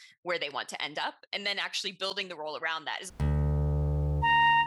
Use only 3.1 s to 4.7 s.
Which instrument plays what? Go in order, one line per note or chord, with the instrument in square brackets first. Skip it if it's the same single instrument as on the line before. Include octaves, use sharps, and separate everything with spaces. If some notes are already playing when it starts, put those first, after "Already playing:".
[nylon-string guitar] D2
[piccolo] A#5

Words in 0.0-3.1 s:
where they want to end up and then actually building the role around that is